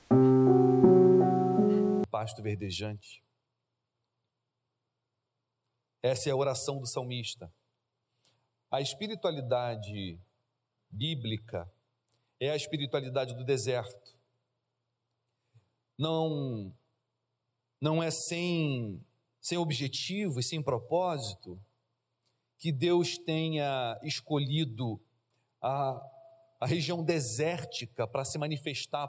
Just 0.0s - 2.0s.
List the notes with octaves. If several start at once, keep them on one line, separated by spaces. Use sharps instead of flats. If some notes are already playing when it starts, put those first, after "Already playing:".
C3
F#4
F#3
F#4
G#3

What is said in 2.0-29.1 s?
pasto verdejante. Essa é a oração do salmista. A espiritualidade bíblica é a espiritualidade do deserto. Não não é sem sem objetivo e sem propósito que Deus tenha escolhido a a região desértica para se manifestar